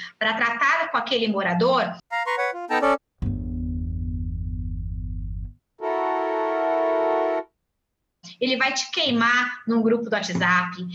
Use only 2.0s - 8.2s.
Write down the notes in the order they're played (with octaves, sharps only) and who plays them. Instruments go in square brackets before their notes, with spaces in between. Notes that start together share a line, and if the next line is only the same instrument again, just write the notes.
[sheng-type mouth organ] F5 A#5
B4 A#5 C6 C#6
B4 C#5 F#5
F4
B3 D#4 A4 G5 A5 A#5
C#4 A4 D5
[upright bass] G1 E2
[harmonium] E4 F#4 A4 A#4